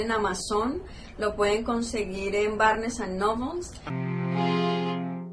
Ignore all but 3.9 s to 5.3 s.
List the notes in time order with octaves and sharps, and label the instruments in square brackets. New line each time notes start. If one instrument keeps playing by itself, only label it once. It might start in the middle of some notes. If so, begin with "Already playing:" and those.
Already playing: [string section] C3 F3
F4 G#4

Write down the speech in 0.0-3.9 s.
en Amazon, lo pueden conseguir en Barnes and Nobles,